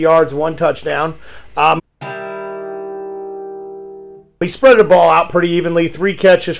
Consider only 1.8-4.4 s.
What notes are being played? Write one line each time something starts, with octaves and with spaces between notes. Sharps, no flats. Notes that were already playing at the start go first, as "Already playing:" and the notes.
D#3 G3 E4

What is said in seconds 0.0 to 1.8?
yards, one touchdown. Um,